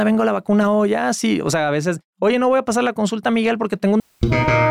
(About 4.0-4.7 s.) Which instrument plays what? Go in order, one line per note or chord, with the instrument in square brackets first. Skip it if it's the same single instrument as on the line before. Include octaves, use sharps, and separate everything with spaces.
[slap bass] A#2
[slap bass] B2 [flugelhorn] D#4
[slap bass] A#2